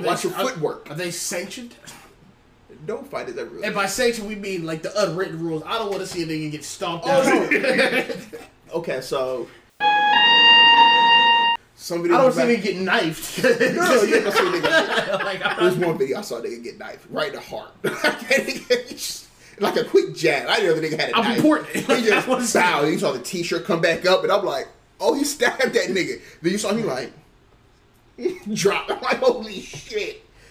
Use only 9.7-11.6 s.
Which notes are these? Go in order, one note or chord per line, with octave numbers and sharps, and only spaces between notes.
G#5
A#5
A#5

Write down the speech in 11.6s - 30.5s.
some videos. I don't see nigga get knifed. No, you gonna see a nigga. like, There's one video I saw a nigga get knifed right in the heart. like a quick jab. I didn't know the nigga had a I'm knife. important. He just bowed. You saw the t-shirt come back up, and I'm like, oh, he stabbed that nigga. Then you saw him like drop. I'm like, holy shit.